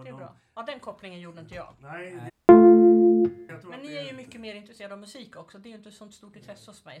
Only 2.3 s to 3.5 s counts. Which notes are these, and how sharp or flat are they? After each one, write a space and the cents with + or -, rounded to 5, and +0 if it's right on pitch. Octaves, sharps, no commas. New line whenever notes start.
A3 +0 F4 +0